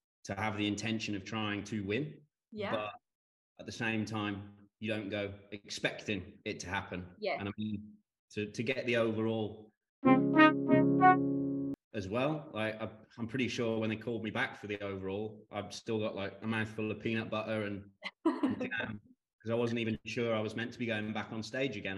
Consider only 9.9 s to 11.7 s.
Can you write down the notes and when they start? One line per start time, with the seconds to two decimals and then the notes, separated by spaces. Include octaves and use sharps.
10.04 C#3 F3 G#3 C4 C#4
10.36 D#4
10.68 C#3 F3 G#3 C#4 D#4
11.01 F#4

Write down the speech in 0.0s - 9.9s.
to have the intention of trying to win, Yeah. but at the same time, you don't go expecting it to happen. Yeah. And I mean, to, to get the overall